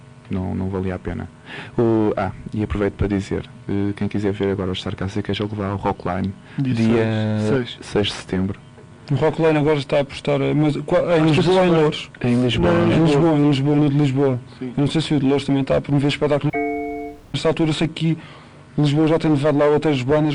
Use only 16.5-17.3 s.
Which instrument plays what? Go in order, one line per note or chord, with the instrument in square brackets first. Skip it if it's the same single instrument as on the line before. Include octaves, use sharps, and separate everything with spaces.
[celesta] D4 A4 F5 C#7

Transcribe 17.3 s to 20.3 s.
Nesta altura eu sei que Lisboa já tem levado lá outras bandas.